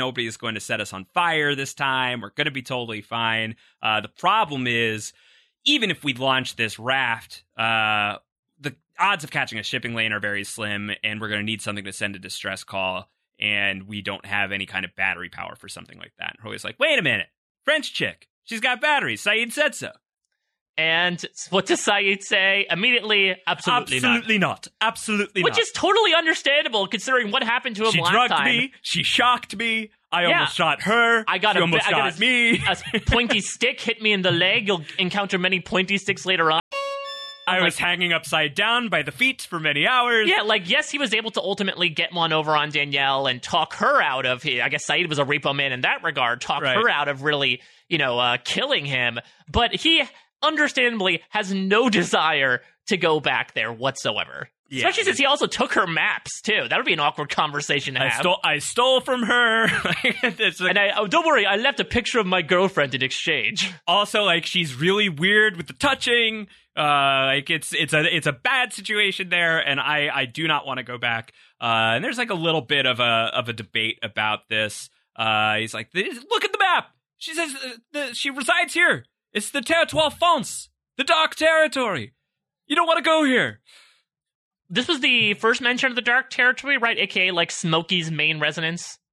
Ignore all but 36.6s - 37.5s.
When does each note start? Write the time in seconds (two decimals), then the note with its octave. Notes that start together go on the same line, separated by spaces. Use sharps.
36.72 C#5
37.05 A6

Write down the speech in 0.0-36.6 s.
Nobody is going to set us on fire this time. We're going to be totally fine. Uh, the problem is even if we launch this raft, uh, the odds of catching a shipping lane are very slim, and we're going to need something to send a distress call, and we don't have any kind of battery power for something like that. And Hurley's like, wait a minute, French chick, she's got batteries. Sayid said so. And what does Sayid say? Immediately, absolutely, not. Absolutely not. Absolutely not. Which not. is totally understandable considering what happened to him she last drugged time. me. She shocked me. I Yeah. almost shot her. I got she a almost I got shot a, me. a pointy stick hit me in the leg. You'll encounter many pointy sticks later on.